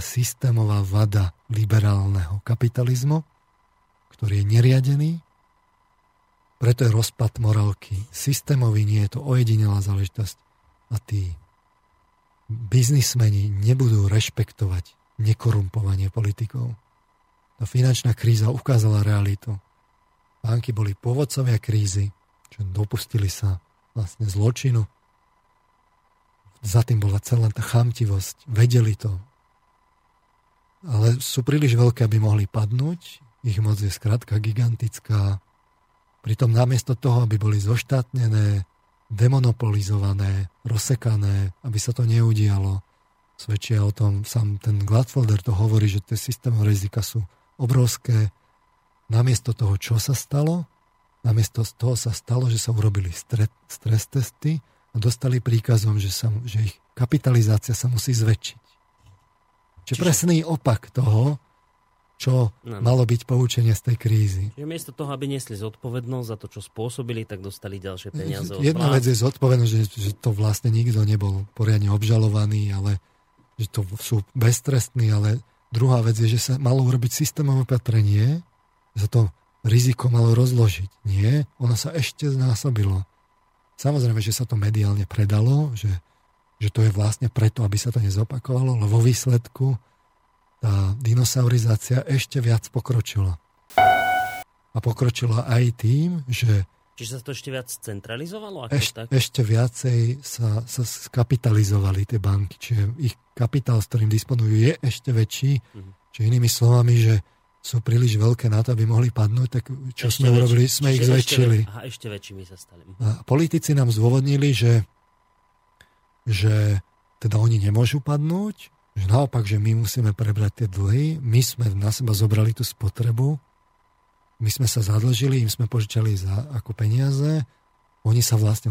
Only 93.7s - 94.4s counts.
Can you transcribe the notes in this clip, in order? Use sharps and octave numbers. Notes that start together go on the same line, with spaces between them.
F#5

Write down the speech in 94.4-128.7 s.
A pokročila aj tým, že Čiže sa to ešte viac centralizovalo? Ako Eš, tak? Ešte viacej sa, sa skapitalizovali tie banky, čiže ich kapitál, s ktorým disponujú, je ešte väčší. Uh-huh. Čiže inými slovami, že sú príliš veľké na to, aby mohli padnúť, tak čo ešte sme väčší, urobili, sme ich zväčšili. Ešte, aha, ešte väčšími sa stali. A politici nám zdôvodnili, že, že teda oni nemôžu padnúť, že naopak, že my musíme prebrať tie dlhy, my sme na seba zobrali tú spotrebu, my sme sa zadlžili, im sme požičali za ako peniaze, oni sa vlastne